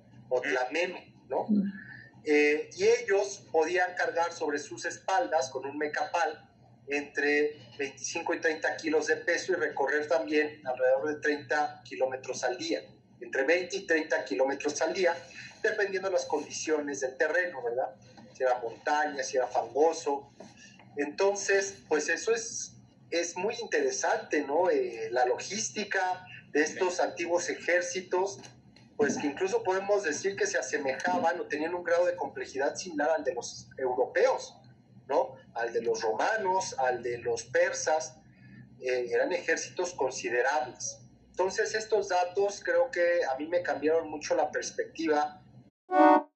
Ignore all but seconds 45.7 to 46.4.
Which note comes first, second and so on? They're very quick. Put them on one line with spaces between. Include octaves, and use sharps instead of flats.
F#4 D4 D#4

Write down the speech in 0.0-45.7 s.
o tlameme, ¿no? Eh, y ellos podían cargar sobre sus espaldas con un mecapal entre 25 y 30 kilos de peso y recorrer también alrededor de 30 kilómetros al día, entre 20 y 30 kilómetros al día, dependiendo de las condiciones del terreno, ¿verdad? Si era montaña, si era fangoso. Entonces, pues eso es es muy interesante, ¿no? Eh, la logística de estos antiguos ejércitos, pues que incluso podemos decir que se asemejaban o tenían un grado de complejidad similar al de los europeos, ¿no? Al de los romanos, al de los persas, eh, eran ejércitos considerables. Entonces estos datos creo que a mí me cambiaron mucho la perspectiva